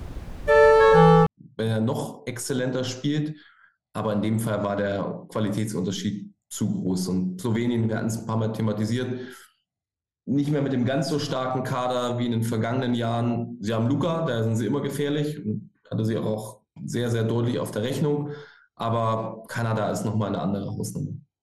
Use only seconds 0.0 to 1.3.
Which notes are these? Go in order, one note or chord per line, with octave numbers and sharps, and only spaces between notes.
A4 D5
C#5
E3